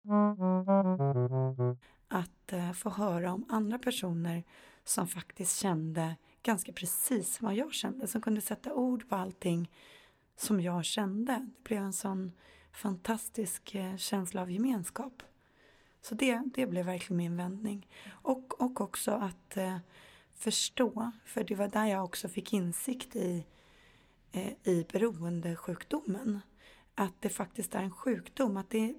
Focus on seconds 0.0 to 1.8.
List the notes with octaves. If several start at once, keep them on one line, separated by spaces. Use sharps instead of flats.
G#3
F#3
G3
F#3
C#3
B2
C3
B2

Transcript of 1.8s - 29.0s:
att uh, få höra om andra personer som faktiskt kände ganska precis vad jag kände. Som kunde sätta ord på allting som jag kände. Det blev en sån fantastisk eh, känsla av gemenskap. Så det, det blev verkligen min vändning. Och, och också att eh, förstå, för det var där jag också fick insikt i, eh, i beroendesjukdomen att det faktiskt är en sjukdom, att det,